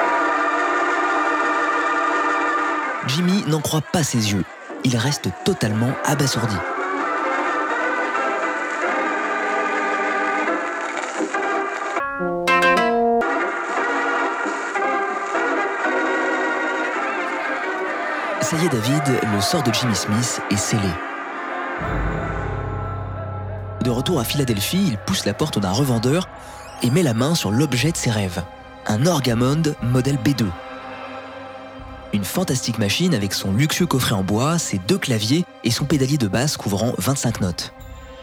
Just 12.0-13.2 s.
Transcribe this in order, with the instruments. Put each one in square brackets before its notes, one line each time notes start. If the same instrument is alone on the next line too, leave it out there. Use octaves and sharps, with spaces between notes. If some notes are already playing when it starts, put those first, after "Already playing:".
Already playing: [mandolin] C#4
[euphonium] F3
[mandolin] C4
C4
[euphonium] A#3 [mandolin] E4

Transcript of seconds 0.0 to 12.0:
Jimmy n'en croit pas ses yeux. Il reste totalement abasourdi.